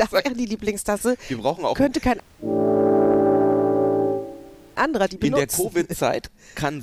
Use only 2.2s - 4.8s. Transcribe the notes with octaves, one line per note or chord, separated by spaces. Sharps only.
A2 E3 A3 C#4 D4 G4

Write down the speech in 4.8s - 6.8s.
anderer die in der benutzen. Covid-Zeit kann